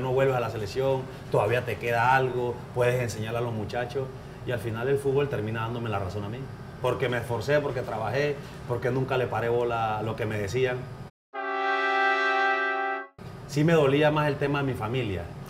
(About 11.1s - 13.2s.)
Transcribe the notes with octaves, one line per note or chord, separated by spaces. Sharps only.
C#4 F#4 G4 E5 G5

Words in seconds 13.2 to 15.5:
sí me dolía más el tema de mi familia,